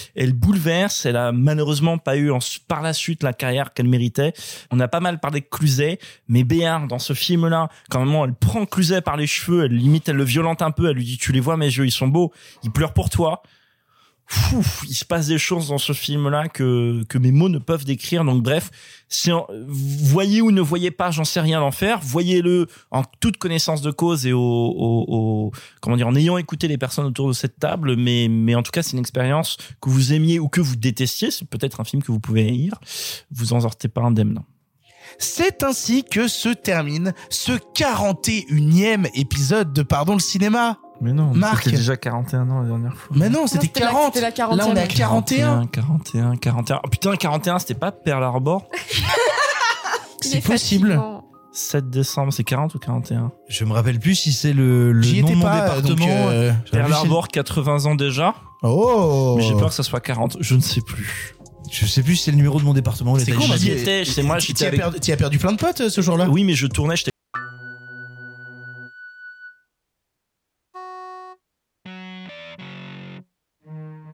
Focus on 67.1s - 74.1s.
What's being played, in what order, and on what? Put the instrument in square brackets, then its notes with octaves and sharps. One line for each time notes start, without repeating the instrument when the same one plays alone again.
[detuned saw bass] B2 [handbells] D6 E6 A6 [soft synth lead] F#6
[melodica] F#4
[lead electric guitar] F#3
E2 D5
C#3 F#3
[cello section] D#3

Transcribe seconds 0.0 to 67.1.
elle bouleverse. Elle a malheureusement pas eu en- par la suite la carrière qu'elle méritait. On a pas mal parlé de Cluzet, mais Béard, dans ce film-là, quand même, elle prend Cluzet par les cheveux, elle limite, elle le violente un peu, elle lui dit, tu les vois, mes yeux, ils sont beaux. Ils pleurent pour toi. Fou, il se passe des choses dans ce film-là que que mes mots ne peuvent décrire. Donc bref, si voyez ou ne voyez pas, j'en sais rien d'en faire. Voyez-le en toute connaissance de cause et au, au, au- comment dire en ayant écouté les personnes autour de cette table. Mais mais en tout cas, c'est une expérience que vous aimiez ou que vous détestiez. C'est peut-être un film que vous pouvez haïr. Vous en sortez pas indemne. C'est ainsi que se termine ce 41e épisode de Pardon le cinéma. Mais non, Marc. c'était déjà 41 ans la dernière fois. Mais non, c'était c'était la- 40. c'était la 40e. Là, on est à 41. 41, 41. Oh putain, 41, c'était pas Pearl Harbor C'est possible. 7 décembre, c'est 40 ou 41 Je me rappelle plus si c'est le, le J'y nom de étais mon département. donc, euh, J'avais Pearl Harbor, 80 ans déjà. Oh. Mais j'ai peur que ça soit 40, je ne sais plus. Je sais plus si c'est le numéro de mon département. C'est con, J'y étais, c'est moi, Tu j'étais t'y as avec... perdu, t'y as perdu plein de potes euh, ce jour-là Oui, mais je tournais, j'étais